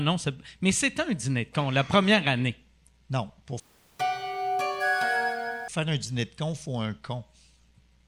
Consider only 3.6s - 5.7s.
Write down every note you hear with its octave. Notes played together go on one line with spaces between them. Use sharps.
G4 F#5
C#5 D5
F#5 F#6 G#6
A#3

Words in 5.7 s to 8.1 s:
faire un dîner de con, il faut un con.